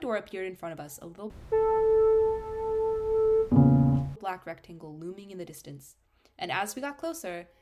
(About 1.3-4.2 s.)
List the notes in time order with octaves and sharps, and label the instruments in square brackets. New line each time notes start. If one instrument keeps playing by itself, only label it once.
[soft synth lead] A4
[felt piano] E2 A#2 C#3